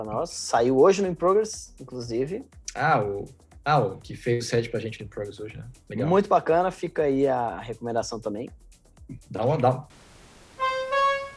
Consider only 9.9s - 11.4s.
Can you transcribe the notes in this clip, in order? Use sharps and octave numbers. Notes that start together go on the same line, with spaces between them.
C5
C#5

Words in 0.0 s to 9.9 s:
nós. Saiu hoje no In Progress, inclusive. Ah, o, ah, o que fez o set pra gente no In Progress hoje, né? Legal. Muito bacana, fica aí a recomendação também. Dá, uma, dá,